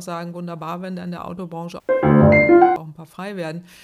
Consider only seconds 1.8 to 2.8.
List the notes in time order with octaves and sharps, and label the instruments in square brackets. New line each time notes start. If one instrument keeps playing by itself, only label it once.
[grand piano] C5
D2
G1
C7
F4
F#5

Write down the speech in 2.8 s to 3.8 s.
auch ein paar frei werden,